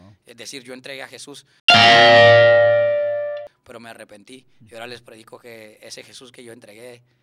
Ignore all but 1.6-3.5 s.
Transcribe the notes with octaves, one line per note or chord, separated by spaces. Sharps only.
D5 F5